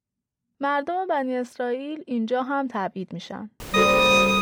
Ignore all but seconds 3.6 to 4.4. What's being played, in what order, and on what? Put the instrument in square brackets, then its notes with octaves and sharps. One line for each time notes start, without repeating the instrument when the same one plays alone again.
[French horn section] C#3 A#3 C5 [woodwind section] G3 [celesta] F#4 A4 A#6 [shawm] D#6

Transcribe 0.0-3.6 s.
مردم بنی اسرائیل اینجا هم تبعید میشن.